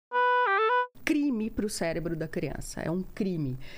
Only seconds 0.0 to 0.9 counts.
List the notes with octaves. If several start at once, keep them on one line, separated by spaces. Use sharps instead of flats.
B4
G4
A4
B4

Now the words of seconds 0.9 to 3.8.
crime para o cérebro da criança. É um crime.